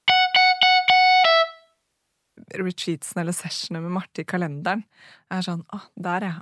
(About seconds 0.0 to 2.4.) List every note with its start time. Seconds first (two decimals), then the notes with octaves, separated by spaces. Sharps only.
0.10 F#5
0.36 F#5
0.63 F#5
0.90 F#5
1.25 E5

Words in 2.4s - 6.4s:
retreatsene eller sessionene med Marte i kalenderen er sånn Å, der, ja.